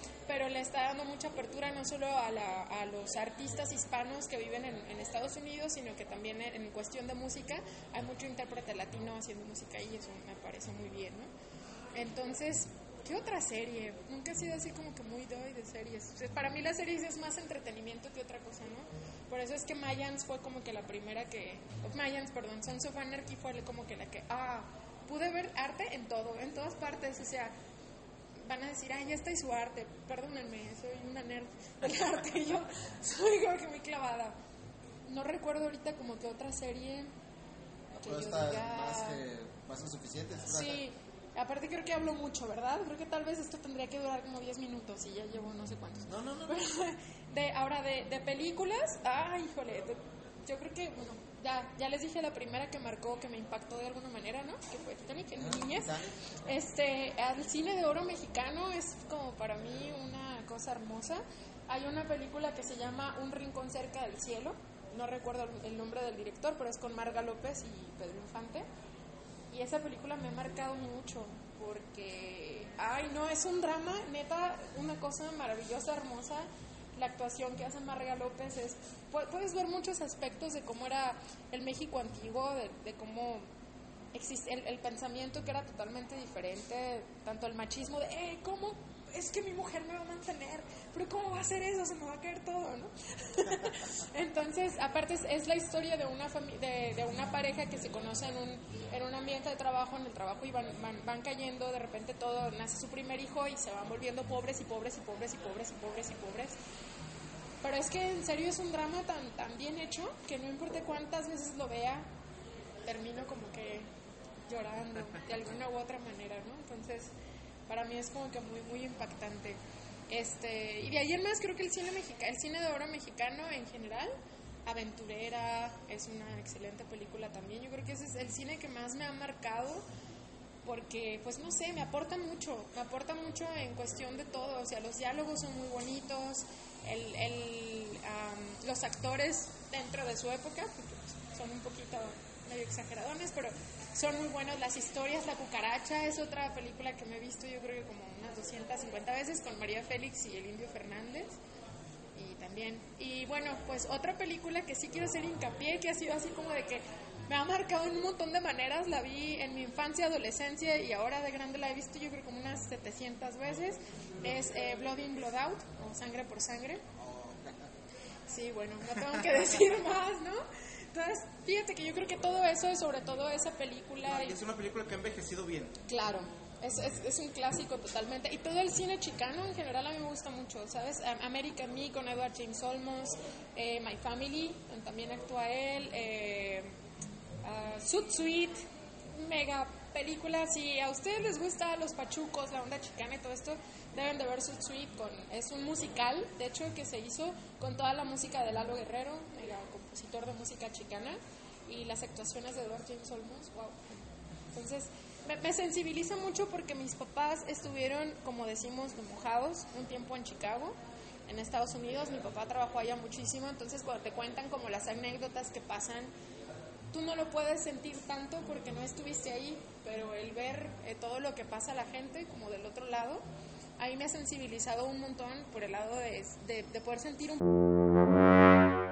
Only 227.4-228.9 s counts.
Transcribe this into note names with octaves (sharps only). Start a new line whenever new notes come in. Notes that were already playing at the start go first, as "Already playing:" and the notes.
Already playing: F2
F#2